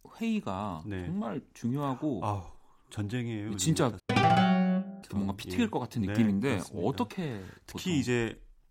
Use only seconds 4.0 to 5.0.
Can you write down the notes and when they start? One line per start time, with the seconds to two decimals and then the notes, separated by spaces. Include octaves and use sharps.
4.09 B3
4.16 G4
4.23 E3
4.30 F3
4.37 F#3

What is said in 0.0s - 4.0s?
회의가 네. 정말 중요하고 아우 전쟁이에요. 진짜.